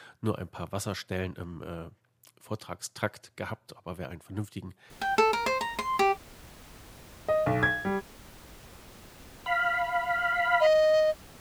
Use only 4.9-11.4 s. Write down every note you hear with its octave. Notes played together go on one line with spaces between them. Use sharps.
G5
A4
A#4
C5
A#5
C6
G4
D#5
B1
G#6
G3
F5 B5
D#5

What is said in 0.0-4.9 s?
nur ein paar Wasserstellen im äh, Vortragstrakt gehabt, aber wer einen vernünftigen